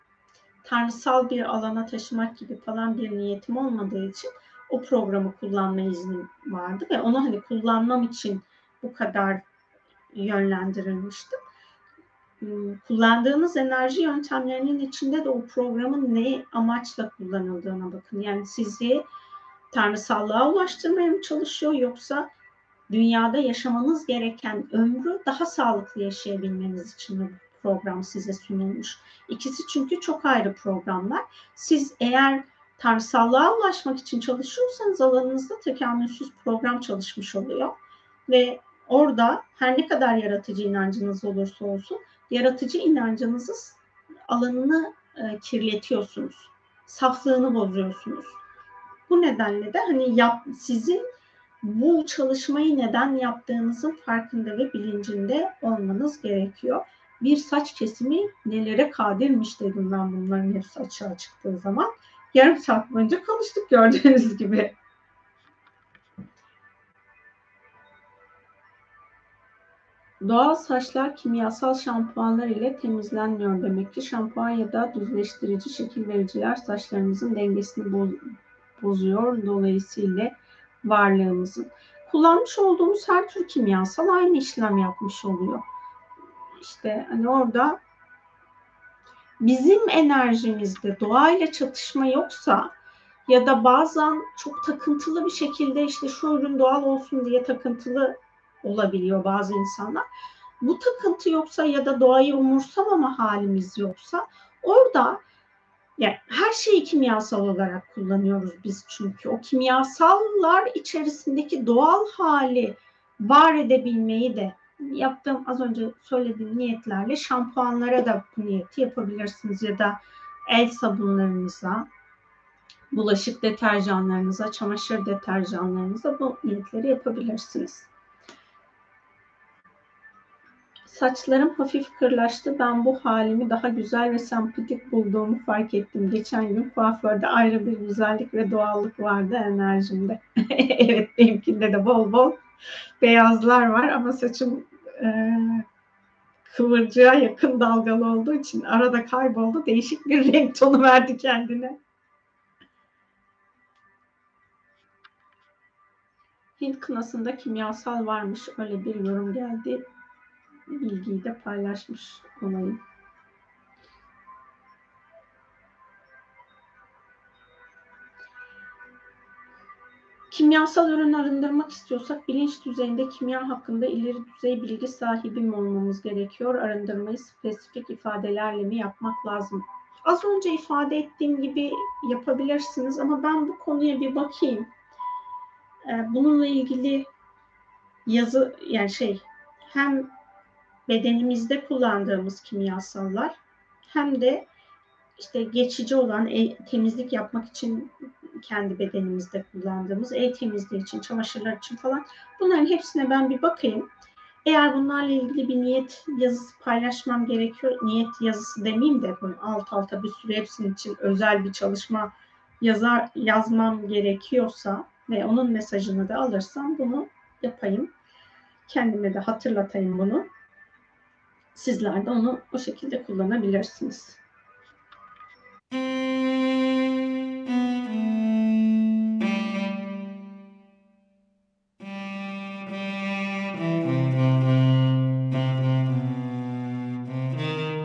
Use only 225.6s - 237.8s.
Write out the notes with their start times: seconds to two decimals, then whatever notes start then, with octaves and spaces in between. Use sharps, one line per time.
225.71 C4
227.46 B3
227.90 A3
229.20 G3
231.83 G3
232.70 G3
233.58 E3
233.87 C3
234.16 C3
234.46 C3
235.32 C3
235.62 C3
235.91 B2
237.07 C3
237.36 D#3